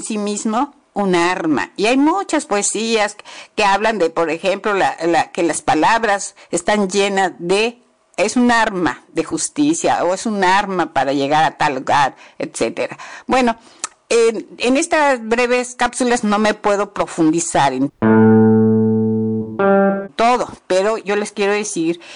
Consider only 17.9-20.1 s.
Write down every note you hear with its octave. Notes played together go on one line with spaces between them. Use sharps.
A2
G3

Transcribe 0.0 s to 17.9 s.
sí mismo un arma. Y hay muchas poesías que hablan de, por ejemplo, que las palabras están llenas de es un arma de justicia o es un arma para llegar a tal lugar, etcétera. Bueno, en, estas breves cápsulas no me puedo profundizar en